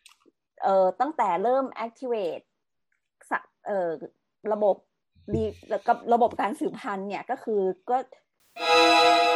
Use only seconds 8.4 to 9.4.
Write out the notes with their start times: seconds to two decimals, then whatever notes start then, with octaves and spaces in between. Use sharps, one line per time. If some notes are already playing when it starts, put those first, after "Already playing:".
8.60 E4 B4 F5 G#5 D#6 E6